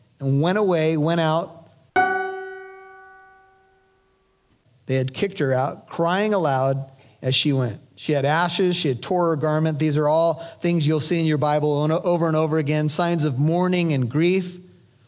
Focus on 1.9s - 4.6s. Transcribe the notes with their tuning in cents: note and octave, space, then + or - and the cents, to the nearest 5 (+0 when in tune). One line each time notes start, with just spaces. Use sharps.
G4 -40 F#5 +5